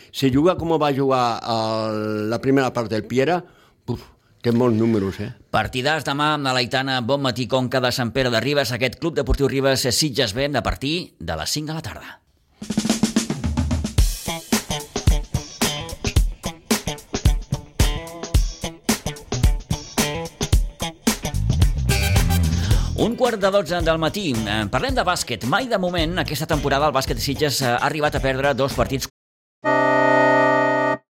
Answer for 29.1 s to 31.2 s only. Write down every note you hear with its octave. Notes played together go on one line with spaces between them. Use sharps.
C3 D4 D#5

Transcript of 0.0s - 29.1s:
si juga com va jugar el, la primera part del Piera, uf, té molts números, eh? Partidàs demà amb la Laitana, bon matí, Conca de Sant Pere de Ribes, aquest Club Deportiu Ribes Sitges B de partir de les 5 de la tarda. Un quart de 12 del matí. Eh, Parlem de bàsquet. Mai de moment, aquesta temporada, el bàsquet de Sitges ha arribat a perdre dos partits